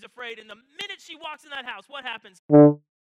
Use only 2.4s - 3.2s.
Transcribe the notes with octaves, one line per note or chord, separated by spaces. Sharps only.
D3